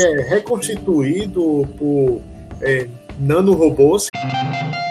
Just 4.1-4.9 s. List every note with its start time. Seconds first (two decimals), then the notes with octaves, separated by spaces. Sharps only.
4.15 C3 F5
4.30 F5
4.34 G5
4.44 D#3
4.53 F5
4.73 F5